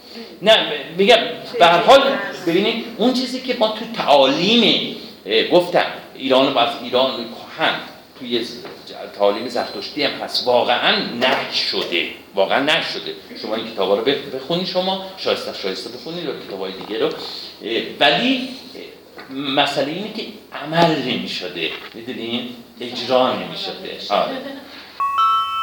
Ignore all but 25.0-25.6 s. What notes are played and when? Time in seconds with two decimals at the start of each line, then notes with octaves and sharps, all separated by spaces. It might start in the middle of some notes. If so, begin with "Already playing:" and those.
Already playing: C#6
25.18 E6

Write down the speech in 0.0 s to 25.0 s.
نه میگم به هر حال ببینید اون چیزی که ما تو تعالیم گفتم ایران و از ایران کهن توی تعالیم زرتشتی هم هست. واقعا نه شده واقعا نه شده شما این کتابا رو بخونی شما. شایسته شایسته بخونید یا کتابای دیگه رو. ولی مسئله اینه که عمل نمی شده می‌دونین اجرا نمی شده آره.